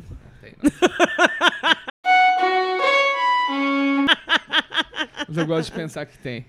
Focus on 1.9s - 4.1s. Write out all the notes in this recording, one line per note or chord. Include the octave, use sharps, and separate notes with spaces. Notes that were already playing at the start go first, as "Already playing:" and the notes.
F#5
F#4
C#5
B5
C#4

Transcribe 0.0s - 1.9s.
Não tem, não.